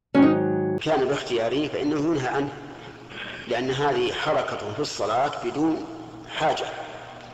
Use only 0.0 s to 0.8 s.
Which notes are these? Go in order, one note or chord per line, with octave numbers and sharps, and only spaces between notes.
G#2 D#3 F#3 C#4
D#4